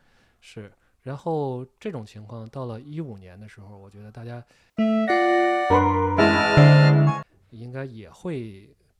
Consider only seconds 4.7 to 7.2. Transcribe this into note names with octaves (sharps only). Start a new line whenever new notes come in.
A3 E5
F4 D5 F#5 A#6
F#2 D4 A#4 B4 B5 C6
A1 G#3 E4 D#5 A5 F6
D3 C5 D5 C7
G#5 C#6